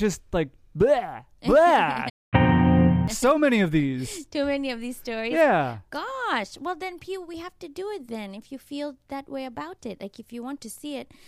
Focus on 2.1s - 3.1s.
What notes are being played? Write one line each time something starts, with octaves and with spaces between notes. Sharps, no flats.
F2 B2 D3 C5 G5 A#5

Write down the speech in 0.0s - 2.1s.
Just like blah blah.